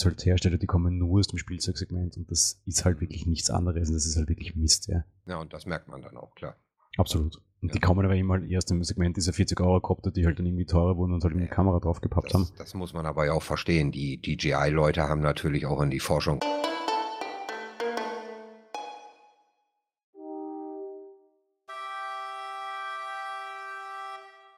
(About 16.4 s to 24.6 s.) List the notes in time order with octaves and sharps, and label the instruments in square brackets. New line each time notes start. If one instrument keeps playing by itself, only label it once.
[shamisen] D4
E4
A4
G4
A3
A#3
A3
G#5
[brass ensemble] D#4 G4
[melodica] G4 E5 G5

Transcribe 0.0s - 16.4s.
es halt Hersteller, die kommen nur aus dem Spielzeugsegment und das ist halt wirklich nichts anderes und das ist halt wirklich Mist. Ja, ja und das merkt man dann auch, klar. Absolut. Und ja. die kommen aber immer erst im Segment dieser 40 Euro Kopter, die halt dann irgendwie teurer wurden und halt eine Kamera drauf gepappt haben. Das muss man aber ja auch verstehen. Die DJI-Leute haben natürlich auch in die Forschung